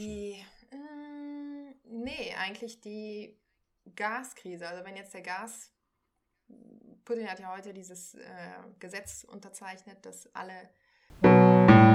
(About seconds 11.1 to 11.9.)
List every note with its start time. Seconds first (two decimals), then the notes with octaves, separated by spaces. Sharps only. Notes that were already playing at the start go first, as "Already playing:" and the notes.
11.23 B2 F#3
11.68 A2 G3